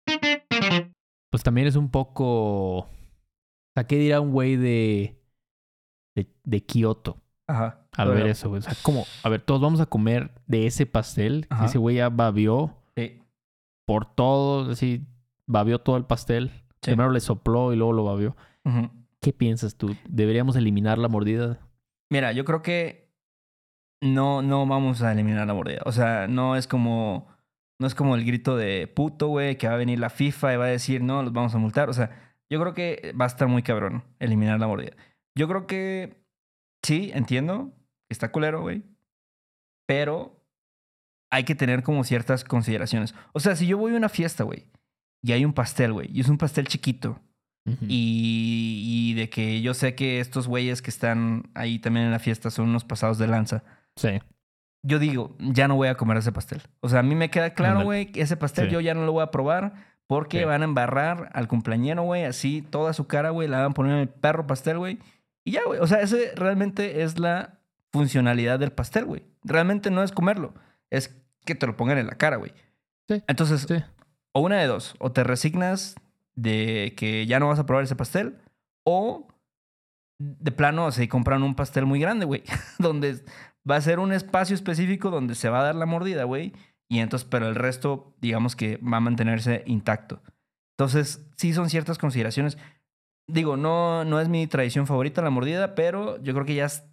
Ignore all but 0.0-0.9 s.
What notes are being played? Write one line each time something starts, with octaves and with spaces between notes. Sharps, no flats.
D#4
D4
A#3
G3
F3